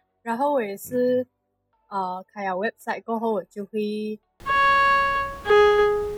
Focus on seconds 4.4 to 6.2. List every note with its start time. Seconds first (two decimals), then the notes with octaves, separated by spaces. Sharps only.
4.48 C#5
5.46 G#4